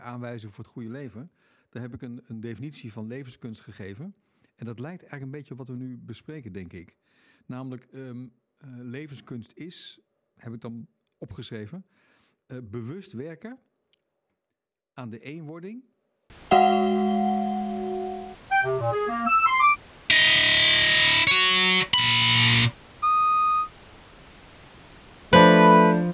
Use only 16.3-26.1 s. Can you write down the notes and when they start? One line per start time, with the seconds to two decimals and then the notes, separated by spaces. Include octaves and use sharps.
16.51 G#3 F#4 F5 F#5 G7
18.51 G5
18.64 C3
18.80 A#2
18.92 G#4
19.08 A#3
19.27 E6
19.46 C6
19.60 D6
20.11 E4 D#5
21.27 F#4 C#5
21.94 A#2 B5
23.03 D#6
25.33 F3 A3 D4 B4 C5